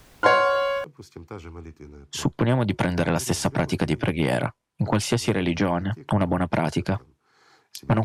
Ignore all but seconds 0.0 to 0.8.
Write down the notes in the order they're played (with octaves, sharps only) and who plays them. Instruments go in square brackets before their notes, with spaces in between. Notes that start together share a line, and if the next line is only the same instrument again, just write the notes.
[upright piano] C#5 F#5 C6 F6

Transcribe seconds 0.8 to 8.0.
Supponiamo di prendere la stessa pratica di preghiera. In qualsiasi religione, una buona pratica, ma non